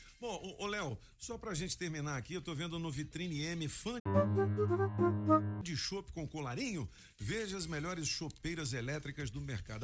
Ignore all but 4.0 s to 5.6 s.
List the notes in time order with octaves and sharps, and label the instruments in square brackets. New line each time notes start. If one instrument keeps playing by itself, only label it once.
[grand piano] G2
[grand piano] G#2 [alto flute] D5
[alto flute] G4
G#4
F4
G4
[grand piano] G#2 [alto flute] F4
[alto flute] D#4